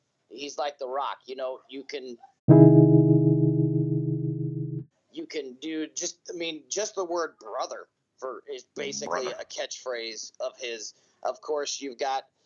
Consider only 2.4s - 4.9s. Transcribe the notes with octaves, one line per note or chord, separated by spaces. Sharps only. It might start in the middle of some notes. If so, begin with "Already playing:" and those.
C3 D#3 D#4 E4 G#4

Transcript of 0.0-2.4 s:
He's like the Rock. You know, you can